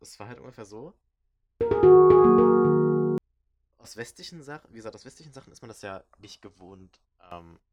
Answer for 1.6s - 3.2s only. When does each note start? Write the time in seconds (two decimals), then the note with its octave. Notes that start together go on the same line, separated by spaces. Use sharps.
1.61 A#4
1.71 G#4
1.83 D#3 F#4
2.10 G#4
2.24 F#3 A#3
2.38 A#4
2.65 D#3